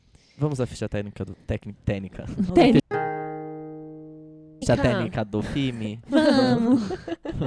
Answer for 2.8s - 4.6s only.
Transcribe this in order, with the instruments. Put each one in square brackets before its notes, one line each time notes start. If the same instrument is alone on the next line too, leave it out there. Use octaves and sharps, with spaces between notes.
[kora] D#3 G#4